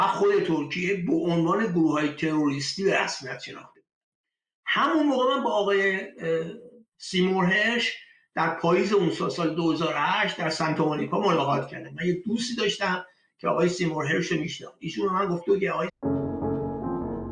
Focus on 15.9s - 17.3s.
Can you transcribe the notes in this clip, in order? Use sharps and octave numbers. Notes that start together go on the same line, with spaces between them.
F#2 C#3 A3 C#4
F#1
F#2 C#3 A3 C#4
F#1
F#2 F3 C4 F4
F#1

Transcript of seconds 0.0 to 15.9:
خود ترکیه به عنوان گروه های تروریستی به رسمیت شناخته. همون موقع من با آقای سیمور هرش در پاییز اون سال, سال 2008 در سنت مونیکا ملاقات کردم. من یه دوستی داشتم که آقای سیمور هرش ایشون من گفته که آقای